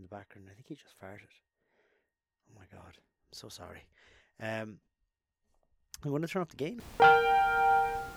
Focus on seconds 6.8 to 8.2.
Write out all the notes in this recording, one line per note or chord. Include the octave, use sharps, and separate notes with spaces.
A#4 G5 F6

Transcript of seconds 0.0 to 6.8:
the background. I think he just farted. Oh my god, I'm so sorry. Um, I'm going to turn up the gain